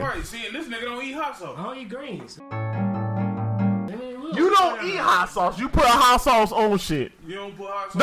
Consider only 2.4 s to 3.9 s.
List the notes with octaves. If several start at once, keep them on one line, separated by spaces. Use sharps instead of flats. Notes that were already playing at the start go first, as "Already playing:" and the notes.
Already playing: C#4
A2 A4 C#5
G3 A#3 C#4
A2 A4
G3 A#3 C#4
A2
G3 A#3 C#4